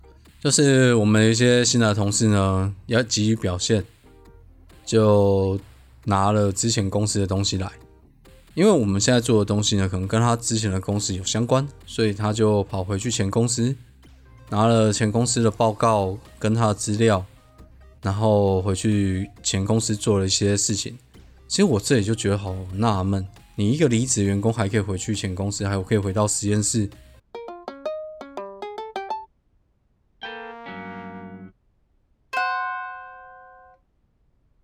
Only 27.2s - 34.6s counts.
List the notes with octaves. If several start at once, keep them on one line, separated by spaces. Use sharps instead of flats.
A#4
F4
C#4
D#5
C#4
G3
G#4
A4
G4
A5
A#3 A4 B4 G5
G2 F#3 C#4
C5 F#5